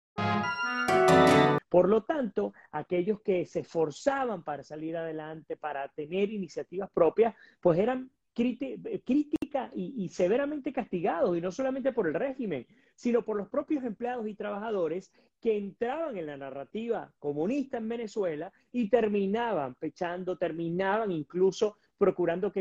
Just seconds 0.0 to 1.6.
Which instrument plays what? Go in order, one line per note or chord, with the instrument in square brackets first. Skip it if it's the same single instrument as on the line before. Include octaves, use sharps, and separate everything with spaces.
[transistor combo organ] G#2 F3 G#3 [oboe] G#4
[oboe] B5 [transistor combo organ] F6
[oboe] B3
[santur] F#4 F#5 [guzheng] C#5 D5 G5 [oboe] E5
[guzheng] F2 G3 [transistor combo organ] D#4 B4 A5 [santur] D5
[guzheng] D3 F#3 B3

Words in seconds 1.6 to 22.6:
Por lo tanto, aquellos que se esforzaban para salir adelante, para tener iniciativas propias, pues eran crítica y, severamente castigados, y no solamente por el régimen, sino por los propios empleados y trabajadores que entraban en la narrativa comunista en Venezuela y terminaban pechando, terminaban incluso procurando que